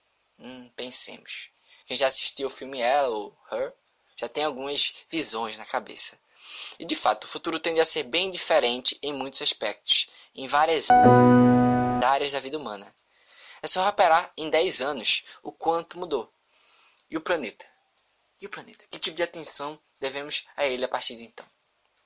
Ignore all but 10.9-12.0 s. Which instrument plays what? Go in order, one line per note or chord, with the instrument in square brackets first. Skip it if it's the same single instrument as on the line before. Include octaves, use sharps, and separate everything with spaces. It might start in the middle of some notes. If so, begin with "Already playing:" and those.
Already playing: [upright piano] B3 F#5
B2 B3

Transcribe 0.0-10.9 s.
Hum, pensemos. Quem já assistiu o filme Ela ou Her já tem algumas visões na cabeça. E de fato, o futuro tende a ser bem diferente em muitos aspectos, em várias